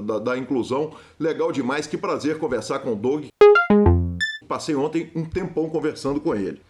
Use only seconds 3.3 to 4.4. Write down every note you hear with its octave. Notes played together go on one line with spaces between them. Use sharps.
G#4
F5
G#3
F2
A6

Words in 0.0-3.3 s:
da, da, inclusão. Legal demais, que prazer conversar com o Doug.